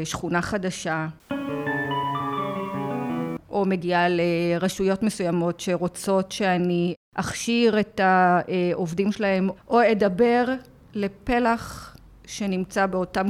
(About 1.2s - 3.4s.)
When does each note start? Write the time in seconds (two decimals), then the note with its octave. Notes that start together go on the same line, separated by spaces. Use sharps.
1.31 C#4
1.49 D3
1.66 C#3 A5
1.85 C#3
1.91 B5
2.03 C#3
2.15 D6
2.20 C#3
2.33 D6
2.37 G3 C#6
2.56 G3
2.74 C#3
2.91 B3
3.09 E3